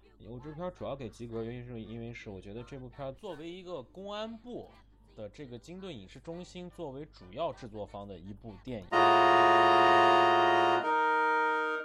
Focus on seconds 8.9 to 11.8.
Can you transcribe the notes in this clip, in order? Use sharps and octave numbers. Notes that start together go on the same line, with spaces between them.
A2 G#3 F4 F#4 D#5 A#5
D#4 A#4